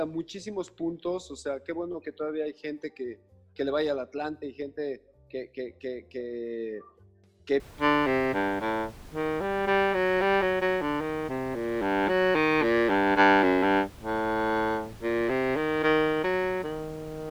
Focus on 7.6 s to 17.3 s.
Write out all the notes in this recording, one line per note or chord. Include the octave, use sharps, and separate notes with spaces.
D3
C3
G2
A2
D#3
G3
G3
F#3
G3
F#3
F#3
D3
D#3
C3
A#2
G2
F#3
D#3
A#2
G2
G2
F#2
G2
A2
A#2
C3
D#3
D#3
F#3
D#3